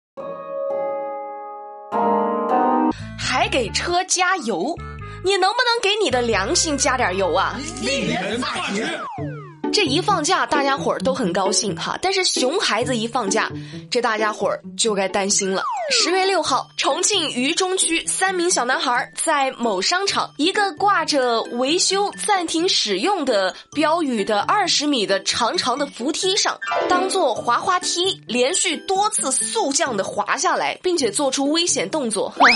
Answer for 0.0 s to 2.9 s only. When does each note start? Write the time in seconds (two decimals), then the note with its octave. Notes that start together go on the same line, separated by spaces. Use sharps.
0.17 C#5 D#5
0.70 G#4
1.92 G#3 A#3 D4 A4
2.49 B3 D#4 G4 C5